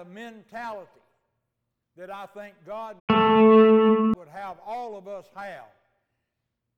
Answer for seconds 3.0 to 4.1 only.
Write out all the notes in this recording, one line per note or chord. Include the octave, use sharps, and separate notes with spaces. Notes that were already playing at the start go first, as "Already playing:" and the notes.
A3